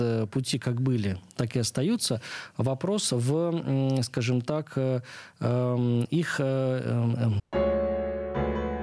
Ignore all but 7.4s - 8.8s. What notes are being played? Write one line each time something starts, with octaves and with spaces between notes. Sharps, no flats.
D2 D3 F3 G#3 C#5
D2 D3 F3 G#3 B4
B4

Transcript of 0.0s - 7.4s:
Э, пути как были, так и остаются. Вопрос в, скажем так, э, эм, их, э,